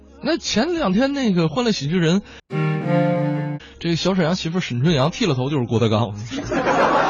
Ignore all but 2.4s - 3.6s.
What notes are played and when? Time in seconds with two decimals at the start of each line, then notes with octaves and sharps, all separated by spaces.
2.51 D#3 G3
2.84 D3 F3
3.16 D3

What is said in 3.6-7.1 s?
这个小沈阳媳妇沈春阳剃了头就是郭德纲。